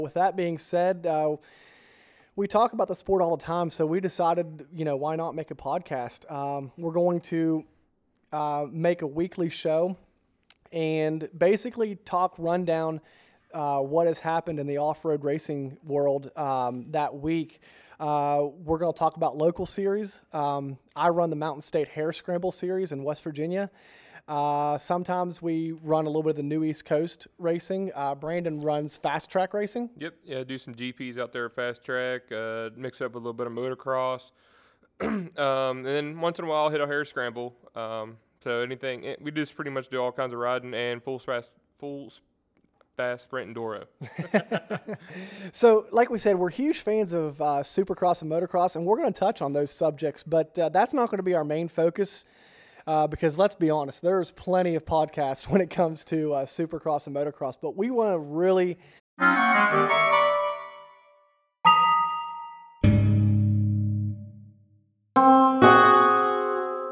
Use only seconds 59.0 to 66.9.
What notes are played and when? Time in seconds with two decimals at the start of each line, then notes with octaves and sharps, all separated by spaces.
59.20 F#3 C4 C#4 D#4 F4
59.36 A#3 F#5 G5 C#6
59.53 G#3
59.71 D#3 B3 G4 A4 D5
59.89 D5 E5 A#5 C#6
60.12 D5 B5 D6
61.65 A5 A#5 D#6 B6 F7
62.84 G#2 C#3 G3
65.16 C4
65.62 F#4 G#4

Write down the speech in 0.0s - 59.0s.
with that being said, uh, we talk about the sport all the time, so we decided, you know, why not make a podcast? Um, we're going to uh, make a weekly show and basically talk rundown uh, what has happened in the off-road racing world um, that week. Uh, we're going to talk about local series. Um, I run the Mountain State Hare Scramble series in West Virginia. Uh, sometimes we run a little bit of the New East Coast racing. Uh, Brandon runs FastTraxx racing. Yep, yeah, do some GPs out there, FastTraxx, uh, mix up a little bit of motocross, um, and then once in a while hit a hare scramble. Um, so anything we just pretty much do all kinds of riding and full gas, full gas sprint enduro. So, like we said, we're huge fans of uh, Supercross and motocross, and we're going to touch on those subjects, but uh, that's not going to be our main focus. Uh, because let's be honest, there's plenty of podcasts when it comes to uh, Supercross and motocross. But we want to really